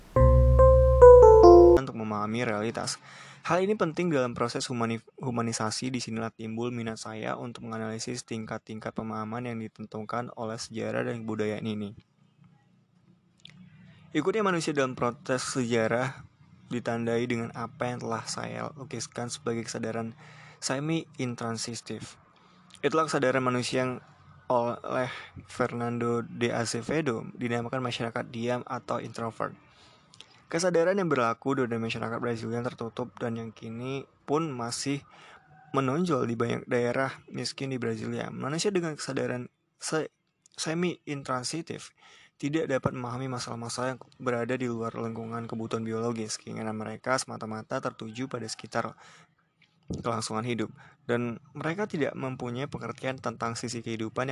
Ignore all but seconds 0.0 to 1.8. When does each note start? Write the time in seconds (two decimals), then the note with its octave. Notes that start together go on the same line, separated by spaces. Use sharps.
0.16 C2 B2 C5
0.59 C5
1.02 B4
1.22 A4
1.43 F4